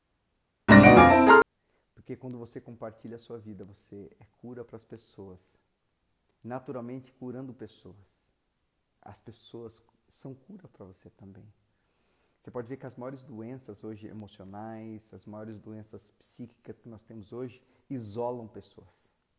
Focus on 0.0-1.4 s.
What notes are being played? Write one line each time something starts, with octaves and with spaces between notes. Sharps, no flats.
C2 G#2 D4 A#6
D2 B2 D#4 D5 F#5 D7
F2 F4 G#5 D6 D7
C4 E4 A5
G#4 A4 A#5 C6 F6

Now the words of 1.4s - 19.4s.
Porque quando você compartilha a sua vida, você é cura para as pessoas. Naturalmente curando pessoas as pessoas são cura para você também. Você pode ver que as maiores doenças hoje emocionais, as maiores doenças psíquicas que nós temos hoje, isolam pessoas.